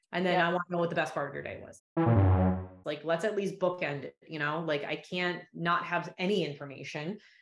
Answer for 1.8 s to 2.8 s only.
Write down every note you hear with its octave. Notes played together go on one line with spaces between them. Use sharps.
E3
A#2
G2
F#2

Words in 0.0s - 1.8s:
and then yeah. I want to know what the best part of your day was.